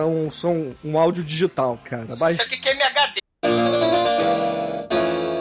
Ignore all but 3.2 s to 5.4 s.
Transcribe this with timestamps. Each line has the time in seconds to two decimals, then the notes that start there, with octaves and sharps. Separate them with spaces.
3.43 A#1 A#2 A#3 D4
3.57 A#3
3.65 C#4
3.73 D4
3.81 C#4 E4
3.92 D4 F4
4.05 A#3 D4
4.18 C#2 C#3 E3
4.91 F2 E3 A3 C#4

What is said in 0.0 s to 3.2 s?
um som, um áudio digital, cara. Não Mas sei o que é MHD.